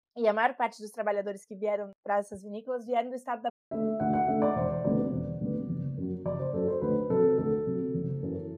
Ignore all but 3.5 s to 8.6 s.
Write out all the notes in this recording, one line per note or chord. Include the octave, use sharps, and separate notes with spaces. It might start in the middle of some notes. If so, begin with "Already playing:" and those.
D3 A3 E5
D2 F#5
F#5
D3 A3 E5
D5
E1 C5
D2 C3 G3 B3 D5
E1
D2 C3 G3 B3
F#1
F#2 F#3
F#1 D5
C5
F#2 F#3 A4
C5
D2 B4
C3 F#3 A4
D2 A4
C3 F#3
F#1
F#2 E3